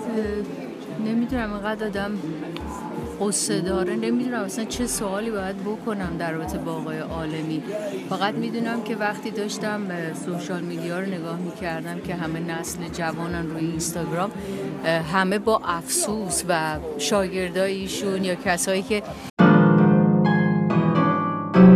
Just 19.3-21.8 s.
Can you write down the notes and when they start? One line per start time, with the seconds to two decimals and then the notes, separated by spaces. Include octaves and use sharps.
19.39 A#2 D#3 F3 G#3 B3 D4
19.78 G#2
20.25 G#5 C6
20.70 B2 E3 D#5
20.95 C#4 D4 D5
21.54 C3 F#3 E4 G4 D#6 E6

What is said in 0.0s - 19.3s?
نمی‌دونم اینقدر آدم قصه داره. نمی‌دونم اصلا چه سوالی باید بکنم در رابطه با آقای عالمی. فقط می‌دونم که وقتی داشتم سوشال میدیا رو نگاه می‌کردم که همه نسل جوانان روی اینستاگرام همه با افسوس و شاگردایشون یا کسایی که